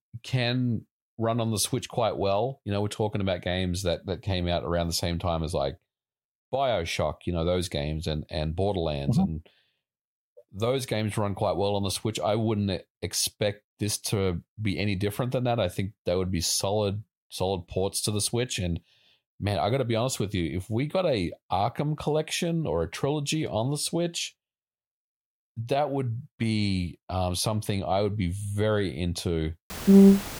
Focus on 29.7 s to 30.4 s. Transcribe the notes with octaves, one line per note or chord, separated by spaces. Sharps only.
G3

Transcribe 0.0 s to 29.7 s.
can run on the Switch quite well. You know, we're talking about games that that came out around the same time as like Bioshock. You know, those games and and Borderlands Mhm. and those games run quite well on the Switch. I wouldn't expect this to be any different than that. I think they would be solid solid ports to the Switch and man, I got to be honest with you. If we got a Arkham collection or a trilogy on the Switch, that would be um, something I would be very into,